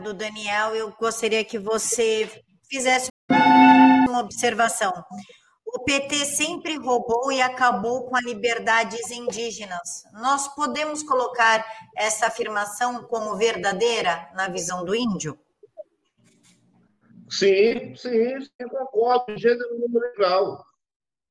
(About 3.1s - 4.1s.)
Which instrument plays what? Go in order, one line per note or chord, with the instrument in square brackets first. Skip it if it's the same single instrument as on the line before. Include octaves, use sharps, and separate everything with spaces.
[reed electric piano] C4 [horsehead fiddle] F#5 A5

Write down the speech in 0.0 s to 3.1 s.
do Daniel e eu gostaria que você fizesse